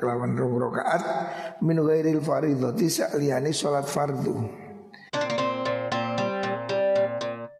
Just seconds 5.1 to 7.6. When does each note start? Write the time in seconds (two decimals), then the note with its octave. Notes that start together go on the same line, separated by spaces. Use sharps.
5.13 A#2 D4
5.21 C4
5.30 A#3
5.38 A#2 C4
5.65 A#2
5.92 A#2 C4
6.18 G3
6.43 A#2
6.69 G3
6.96 A#2
7.21 A#2